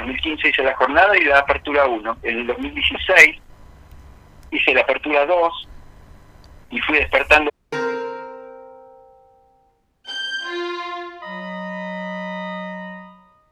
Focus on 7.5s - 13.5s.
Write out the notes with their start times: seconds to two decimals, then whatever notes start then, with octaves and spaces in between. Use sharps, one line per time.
7.72 C4 A#4
10.08 G6
10.47 F4
11.22 F#3 D#5 A#5 B5 D#6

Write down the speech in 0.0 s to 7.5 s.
2015 hice la jornada y la apertura 1, en el 2016 hice la apertura 2 y fui despertando